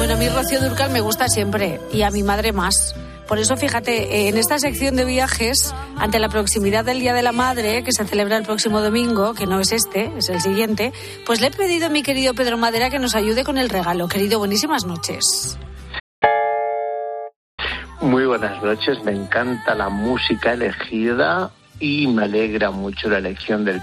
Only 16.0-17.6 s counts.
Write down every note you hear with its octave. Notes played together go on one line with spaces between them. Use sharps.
A4 D5 F5 G#5